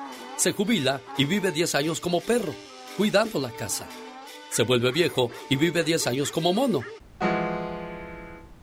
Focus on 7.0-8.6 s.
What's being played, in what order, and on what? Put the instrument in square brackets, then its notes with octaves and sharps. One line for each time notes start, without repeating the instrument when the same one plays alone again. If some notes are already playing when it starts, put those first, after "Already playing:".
[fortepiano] E3 F3 G#3 F#4